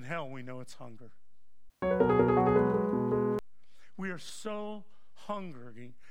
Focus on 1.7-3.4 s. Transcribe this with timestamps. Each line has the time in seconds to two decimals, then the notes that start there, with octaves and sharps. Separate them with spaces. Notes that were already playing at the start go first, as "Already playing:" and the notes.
1.82 F#3 C#5
1.91 B4
2.00 B2 A#4
2.09 G#4
2.19 B2 A#4
2.28 G#4
2.37 F#3 F#4
2.46 G#4
2.55 G#3 B4
2.74 G#3
2.93 B2
3.12 G#3